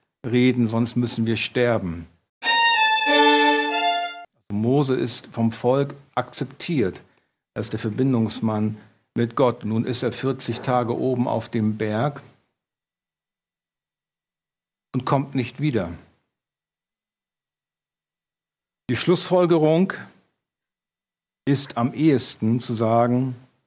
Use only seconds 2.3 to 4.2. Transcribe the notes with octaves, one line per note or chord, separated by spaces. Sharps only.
A#5
A5
D4 A4
F5